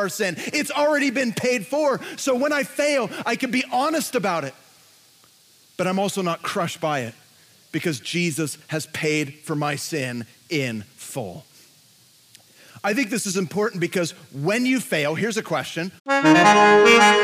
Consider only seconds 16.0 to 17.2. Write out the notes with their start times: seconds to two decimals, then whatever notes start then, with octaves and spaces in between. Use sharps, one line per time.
16.09 C#4
16.24 D#3 D#4
16.34 F3 F4
16.43 G#3 G#4
16.54 G#3 G#4
16.84 A#3 A#4
16.99 G#3 G#4